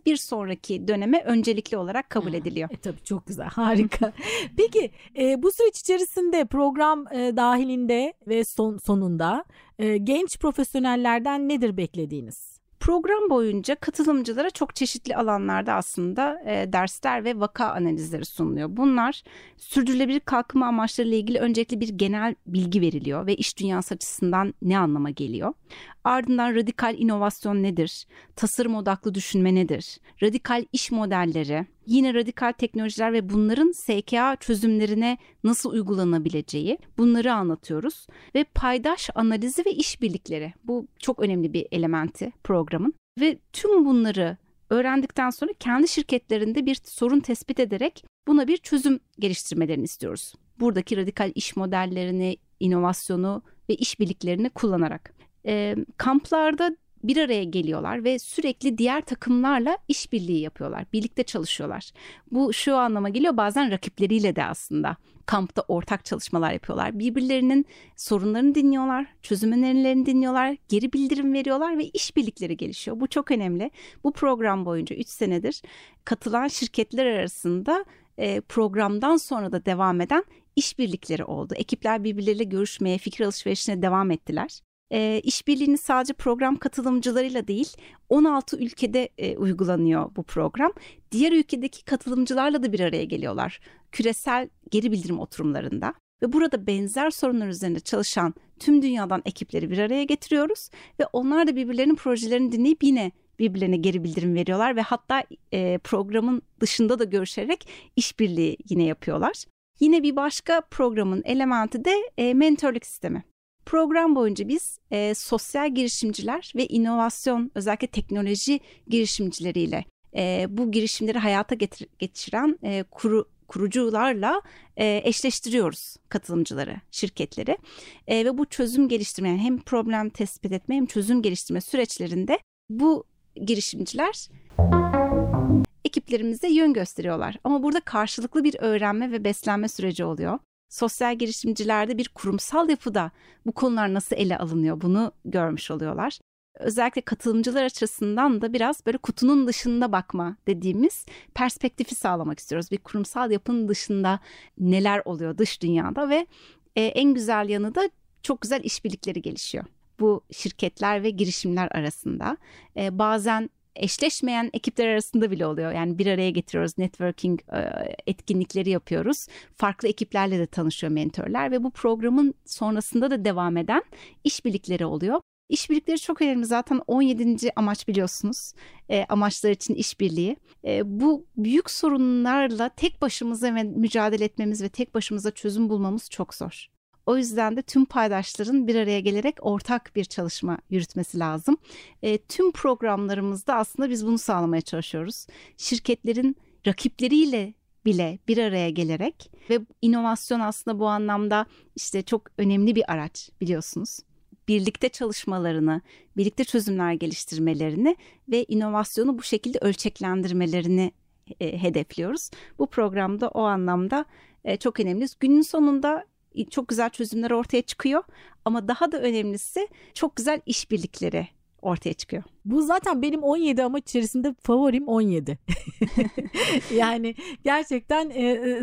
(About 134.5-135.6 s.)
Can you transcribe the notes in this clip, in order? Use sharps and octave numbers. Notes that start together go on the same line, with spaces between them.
F2
F4
C#4
A1
C3
G#1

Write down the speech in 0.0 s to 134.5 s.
bir sonraki döneme öncelikli olarak kabul ediliyor. E, tabii çok güzel harika. Peki e, bu süreç içerisinde program e, dahilinde ve son, sonunda e, genç profesyonellerden nedir beklediğiniz? Program boyunca katılımcılara çok çeşitli alanlarda aslında e, dersler ve vaka analizleri sunuluyor. Bunlar sürdürülebilir kalkınma amaçlarıyla ilgili öncelikle bir genel bilgi veriliyor ve iş dünyası açısından ne anlama geliyor. Ardından radikal inovasyon nedir? Tasarım odaklı düşünme nedir? Radikal iş modelleri, yine radikal teknolojiler ve bunların SKA çözümlerine nasıl uygulanabileceği bunları anlatıyoruz. Ve paydaş analizi ve işbirlikleri bu çok önemli bir elementi programın. Ve tüm bunları öğrendikten sonra kendi şirketlerinde bir sorun tespit ederek buna bir çözüm geliştirmelerini istiyoruz. Buradaki radikal iş modellerini, inovasyonu ve işbirliklerini kullanarak. E, kamplarda bir araya geliyorlar ve sürekli diğer takımlarla işbirliği yapıyorlar. Birlikte çalışıyorlar. Bu şu anlama geliyor bazen rakipleriyle de aslında kampta ortak çalışmalar yapıyorlar. Birbirlerinin sorunlarını dinliyorlar, çözüm önerilerini dinliyorlar, geri bildirim veriyorlar ve işbirlikleri gelişiyor. Bu çok önemli. Bu program boyunca 3 senedir katılan şirketler arasında e, programdan sonra da devam eden işbirlikleri oldu. Ekipler birbirleriyle görüşmeye, fikir alışverişine devam ettiler e, işbirliğini sadece program katılımcılarıyla değil 16 ülkede e, uygulanıyor bu program. Diğer ülkedeki katılımcılarla da bir araya geliyorlar. Küresel geri bildirim oturumlarında. Ve burada benzer sorunlar üzerinde çalışan tüm dünyadan ekipleri bir araya getiriyoruz. Ve onlar da birbirlerinin projelerini dinleyip yine birbirlerine geri bildirim veriyorlar. Ve hatta e, programın dışında da görüşerek işbirliği yine yapıyorlar. Yine bir başka programın elementi de e, mentorluk sistemi. Program boyunca biz e, sosyal girişimciler ve inovasyon özellikle teknoloji girişimcileriyle e, bu girişimleri hayata getir, geçiren e, kuru, kurucularla e, eşleştiriyoruz katılımcıları, şirketleri e, ve bu çözüm geliştirme hem problem tespit etme hem çözüm geliştirme süreçlerinde bu girişimciler